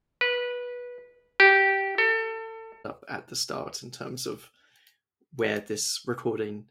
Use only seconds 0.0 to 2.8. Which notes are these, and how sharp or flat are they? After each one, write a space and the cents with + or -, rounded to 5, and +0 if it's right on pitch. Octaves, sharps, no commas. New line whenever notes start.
B4 -15
G4 -10
A4 +30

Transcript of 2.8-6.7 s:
up at the start in terms of where this recording